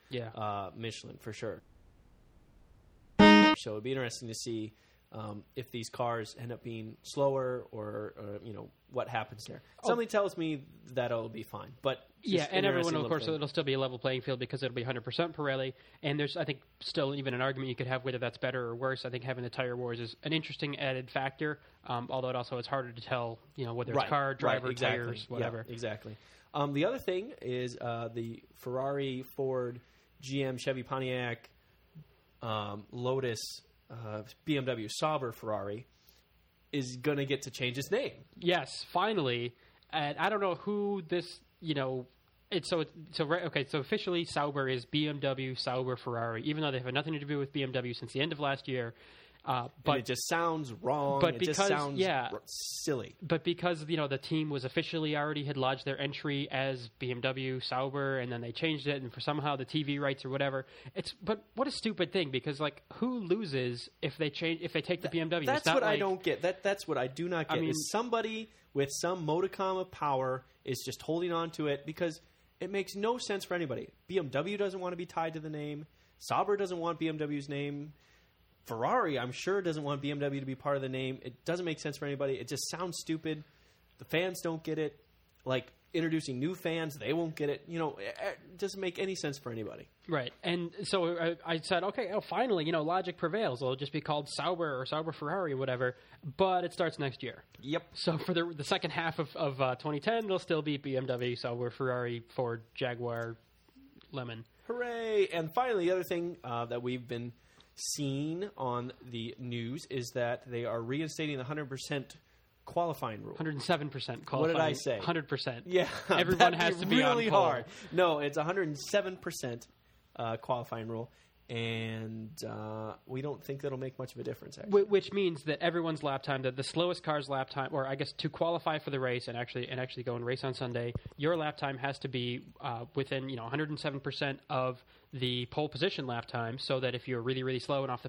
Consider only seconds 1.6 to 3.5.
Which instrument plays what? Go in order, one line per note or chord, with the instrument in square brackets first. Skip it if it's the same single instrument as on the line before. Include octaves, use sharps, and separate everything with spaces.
[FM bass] G#3 [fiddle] D#4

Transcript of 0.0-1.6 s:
Yeah. uh, Michelin for sure.